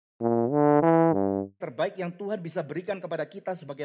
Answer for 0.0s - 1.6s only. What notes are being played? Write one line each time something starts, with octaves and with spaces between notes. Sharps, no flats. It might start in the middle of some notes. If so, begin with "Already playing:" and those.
A#2
D3
E3
G2